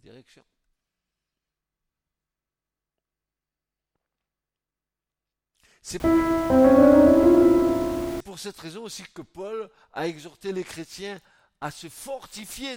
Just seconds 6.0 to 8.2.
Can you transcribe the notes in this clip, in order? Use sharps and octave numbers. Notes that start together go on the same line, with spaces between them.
E4
C4
C#4
D4
D#4
E4
E4
F4
E4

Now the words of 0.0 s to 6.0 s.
direction. C'est